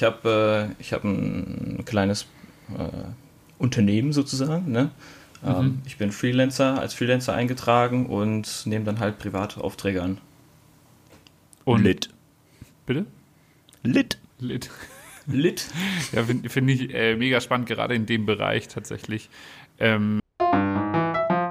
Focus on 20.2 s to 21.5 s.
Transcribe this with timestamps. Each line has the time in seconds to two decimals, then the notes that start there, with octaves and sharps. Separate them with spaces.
20.40 F4
20.53 G2
20.75 G#2
20.94 E3
21.14 E5
21.30 F3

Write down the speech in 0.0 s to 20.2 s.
habe äh, ich hab ein kleines äh, Unternehmen sozusagen. Ne? Ähm, ich bin Freelancer, als Freelancer eingetragen und nehme dann halt private Aufträge an. Und, Lit. Bitte? Lit. Lit. Lit. Ja, finde find ich äh, mega spannend, gerade in dem Bereich tatsächlich. Ähm,